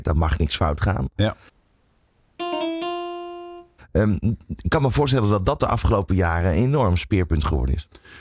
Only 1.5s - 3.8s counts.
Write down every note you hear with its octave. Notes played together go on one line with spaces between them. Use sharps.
F4
D#4
E4
F4